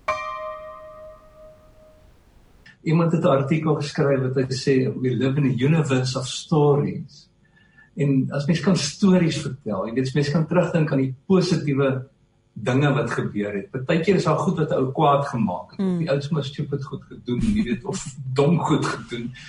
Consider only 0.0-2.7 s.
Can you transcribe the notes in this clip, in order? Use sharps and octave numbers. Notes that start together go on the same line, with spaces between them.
D#5 C6 D6 D7